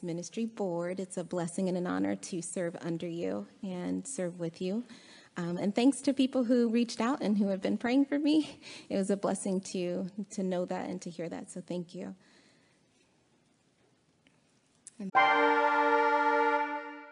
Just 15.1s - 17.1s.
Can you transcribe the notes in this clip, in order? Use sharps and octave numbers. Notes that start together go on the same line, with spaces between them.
D4 A#4 G5 C6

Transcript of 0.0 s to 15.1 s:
Ministry Board. It's a blessing and an honor to serve under you and serve with you. Um, and thanks to people who reached out and who have been praying for me. It was a blessing to, to know that and to hear that. So thank you. And